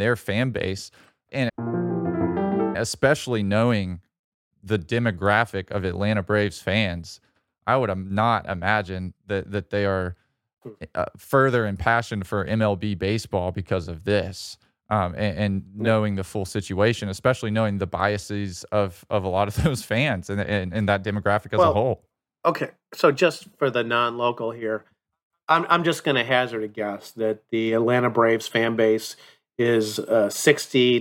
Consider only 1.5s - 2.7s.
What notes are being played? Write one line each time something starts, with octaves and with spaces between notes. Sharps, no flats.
A#2
F4
F3
E3 G4
F2 F4
E4
F2 F4
G3 G4
A2 G4
A4